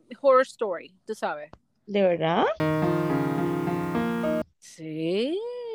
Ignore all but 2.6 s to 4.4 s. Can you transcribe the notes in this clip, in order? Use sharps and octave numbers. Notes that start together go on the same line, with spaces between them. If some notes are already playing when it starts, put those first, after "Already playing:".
Already playing: D#3
F3
C#3
F3
F3
A#3
D#4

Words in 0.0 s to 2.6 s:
horror story, tú sabes. ¿De verdad?